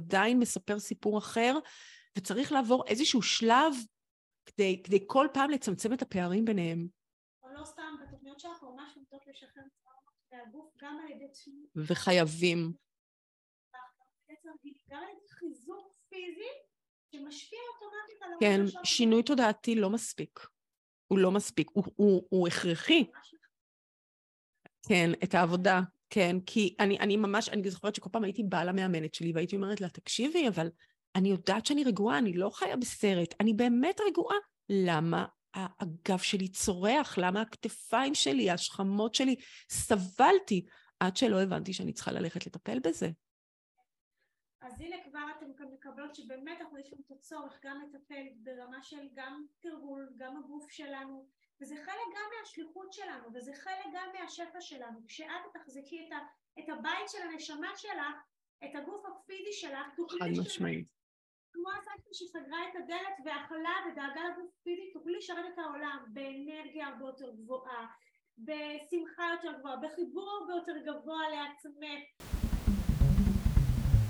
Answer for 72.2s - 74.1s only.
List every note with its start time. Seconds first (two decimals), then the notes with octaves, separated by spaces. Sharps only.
72.33 B3
72.43 C#4
72.53 B3
72.67 G#3
72.78 F3
72.89 D3
73.01 C#3
73.09 F#3
73.17 G#3
73.26 F#3
73.35 F3
73.45 D3
73.56 C#3
73.69 B2
73.77 D3
73.84 C#3
73.93 A2